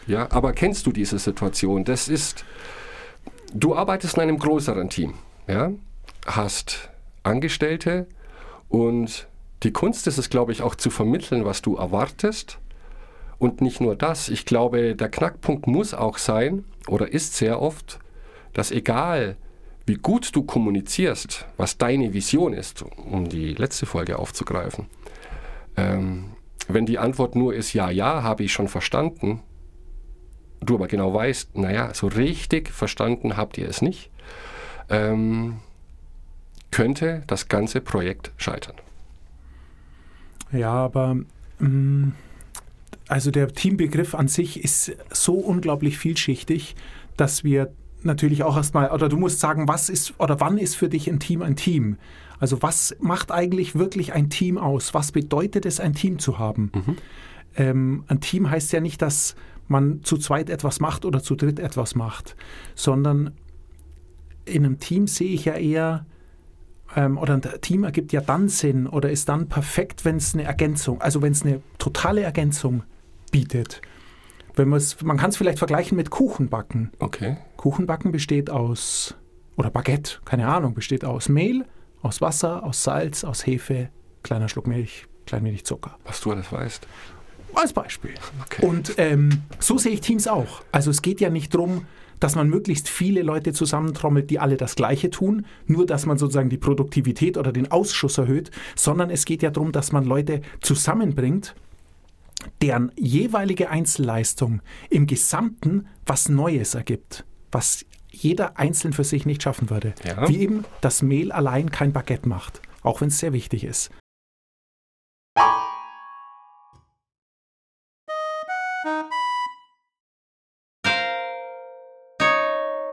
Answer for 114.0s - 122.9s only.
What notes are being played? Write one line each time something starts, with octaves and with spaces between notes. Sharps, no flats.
G5 G#5 A#5 B5 C#6 D6
D#5
F#5
D#4
B5
A#4 C5 F5
D#4 C#5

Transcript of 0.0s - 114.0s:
Ja, aber kennst du diese Situation? Das ist, du arbeitest in einem größeren Team, ja, hast Angestellte und die Kunst ist es, glaube ich, auch zu vermitteln, was du erwartest. Und nicht nur das, ich glaube, der Knackpunkt muss auch sein oder ist sehr oft, dass egal wie gut du kommunizierst, was deine Vision ist, um die letzte Folge aufzugreifen. Ähm, wenn die Antwort nur ist, ja, ja, habe ich schon verstanden, du aber genau weißt, naja, so richtig verstanden habt ihr es nicht, ähm, könnte das ganze Projekt scheitern. Ja, aber mh, mm, also der Teambegriff an sich ist so unglaublich vielschichtig, dass wir natürlich auch erstmal, oder du musst sagen, was ist oder wann ist für dich ein Team ein Team? Also was macht eigentlich wirklich ein Team aus? Was bedeutet es, ein Team zu haben? Mhm. Ähm, ein Team heißt ja nicht, dass man zu zweit etwas macht oder zu dritt etwas macht, sondern in einem Team sehe ich ja eher, ähm, oder ein Team ergibt ja dann Sinn oder ist dann perfekt, wenn es eine Ergänzung, also wenn es eine totale Ergänzung bietet. Wenn man kann es vielleicht vergleichen mit Kuchenbacken. Okay. Kuchenbacken besteht aus, oder Baguette, keine Ahnung, besteht aus Mehl, aus Wasser, aus Salz, aus Hefe, kleiner Schluck Milch, klein wenig Zucker. Was du alles weißt. Als Beispiel. Okay. Und ähm, so sehe ich Teams auch. Also es geht ja nicht darum, dass man möglichst viele Leute zusammentrommelt, die alle das Gleiche tun, nur dass man sozusagen die Produktivität oder den Ausschuss erhöht, sondern es geht ja darum, dass man Leute zusammenbringt, deren jeweilige Einzelleistung im Gesamten was Neues ergibt, was jeder einzeln für sich nicht schaffen würde. Ja. Wie eben das Mehl allein kein Baguette macht, auch wenn es sehr wichtig ist.